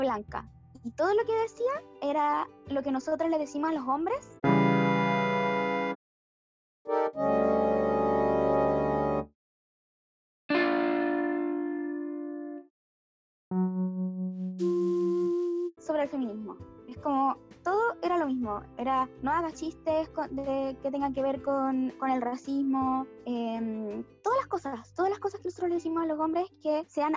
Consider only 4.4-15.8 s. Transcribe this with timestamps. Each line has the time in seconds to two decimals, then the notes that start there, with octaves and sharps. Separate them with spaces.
4.44 C#3 E3 G3 B4 F5
6.88 D#4 G4 A4 A#4 D5
7.16 D2 D3 G3 C#4 D#5
10.50 D4 F4
13.51 F#3
14.60 F4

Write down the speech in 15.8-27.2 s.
sobre el feminismo. Es como, todo era lo mismo. Era, no hagas chistes que tengan que ver con, con el racismo. Em, todas las cosas, todas las cosas que nosotros le decimos a los hombres que sean